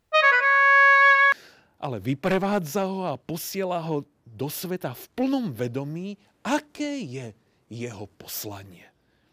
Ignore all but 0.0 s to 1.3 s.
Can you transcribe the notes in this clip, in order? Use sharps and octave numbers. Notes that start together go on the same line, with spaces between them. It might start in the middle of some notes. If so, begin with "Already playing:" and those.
D#5
C#5
B4
C#5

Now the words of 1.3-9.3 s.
ale vyprevádza ho a posiela ho do sveta v plnom vedomí, aké je jeho poslanie.